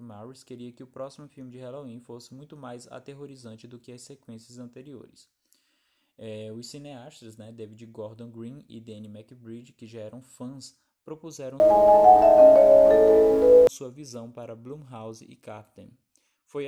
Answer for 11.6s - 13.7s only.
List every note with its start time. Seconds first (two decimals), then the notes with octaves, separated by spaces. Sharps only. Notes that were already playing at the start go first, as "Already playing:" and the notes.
Already playing: A2 D#4
11.70 G#3 G#5
11.88 G#5
11.93 A4
12.04 F#5
12.16 D#4
12.22 E5
12.38 C#4 D#5
12.56 C#5
12.62 G#3
12.85 A2
12.91 A4
13.07 E3 A4
13.30 C#4
13.42 B4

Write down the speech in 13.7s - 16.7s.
sua visão para Blumhouse e Carpenter. Foi